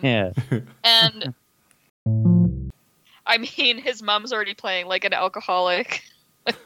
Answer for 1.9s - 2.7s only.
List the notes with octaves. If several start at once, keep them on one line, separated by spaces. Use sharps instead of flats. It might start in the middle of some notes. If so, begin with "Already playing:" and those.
A2
F3
C2